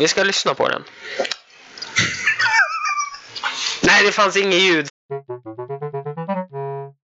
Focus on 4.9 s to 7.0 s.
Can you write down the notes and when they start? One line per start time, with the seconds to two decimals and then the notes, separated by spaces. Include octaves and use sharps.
5.11 C#3
5.29 B2
5.46 A2
5.58 B2
5.69 C#3
5.81 D3
5.93 C#3
6.05 D3
6.17 E3
6.29 G3
6.35 F#3
6.52 C#3